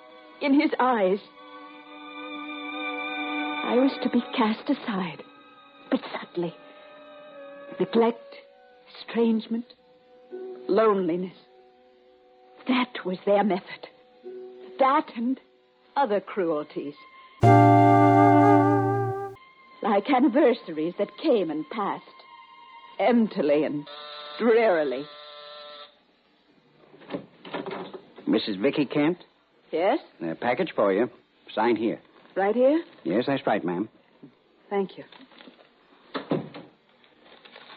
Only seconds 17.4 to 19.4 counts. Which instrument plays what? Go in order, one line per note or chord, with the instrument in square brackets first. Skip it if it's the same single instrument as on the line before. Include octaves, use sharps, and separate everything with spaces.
[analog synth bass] A#2 [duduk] D4 [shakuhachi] G4 [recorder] F5